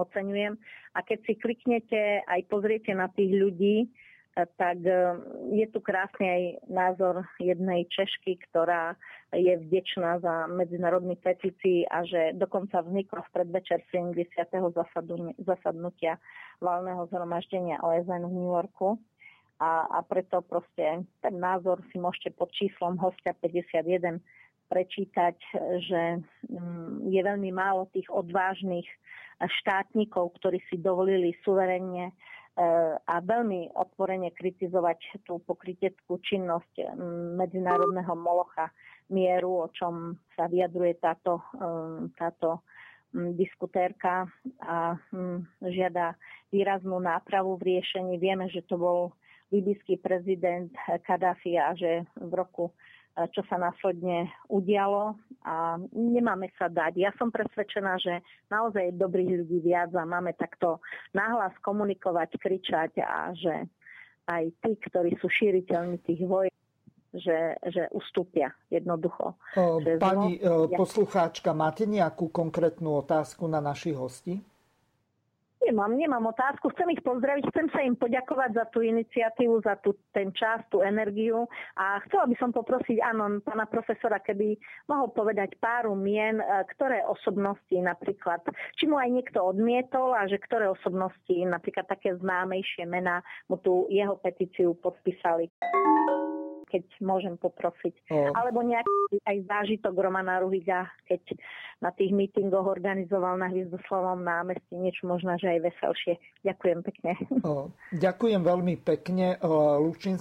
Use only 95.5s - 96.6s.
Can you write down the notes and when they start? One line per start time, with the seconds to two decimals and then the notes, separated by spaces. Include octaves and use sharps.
95.62 F5
95.73 G4
95.85 D#4
95.96 E4
96.08 C#5